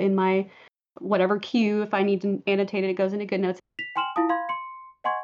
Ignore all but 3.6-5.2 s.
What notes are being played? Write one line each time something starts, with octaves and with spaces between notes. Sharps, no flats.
B6 F7
G5 G#5 C6 F6 E7 F#7
E4 F4 F5 A5 D#6
F5 B5 C6 G#6
C6 C#7
D#5 F#5 G#5 C6 C#6 G#6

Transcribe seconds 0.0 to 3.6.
in my whatever queue. If I need to annotate it, it goes into GoodNotes.